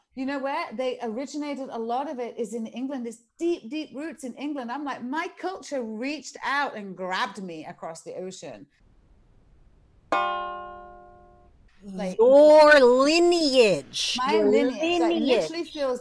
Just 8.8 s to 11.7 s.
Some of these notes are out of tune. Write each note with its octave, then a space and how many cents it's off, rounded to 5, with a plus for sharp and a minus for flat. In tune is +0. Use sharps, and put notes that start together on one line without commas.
G3 +25 F4 +30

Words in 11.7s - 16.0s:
Like your lineage, my your lineage, lineage. literally feels